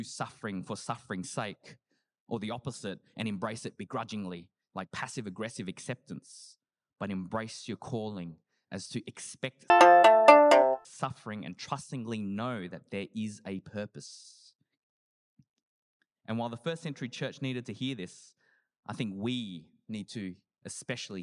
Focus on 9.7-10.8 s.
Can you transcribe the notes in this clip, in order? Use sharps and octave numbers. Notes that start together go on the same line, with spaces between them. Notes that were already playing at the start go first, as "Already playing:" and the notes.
Already playing: F4 A4
F3
A3
D4
C3